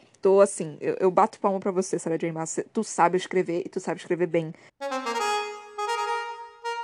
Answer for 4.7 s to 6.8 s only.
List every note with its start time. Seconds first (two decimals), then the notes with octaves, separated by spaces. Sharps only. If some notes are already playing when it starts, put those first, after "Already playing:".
4.81 C#4
4.91 C4
5.06 A#3
5.14 A#4
5.19 G#4
5.78 G#4
5.88 A#4
5.97 G#4
6.06 A#4
6.64 A#4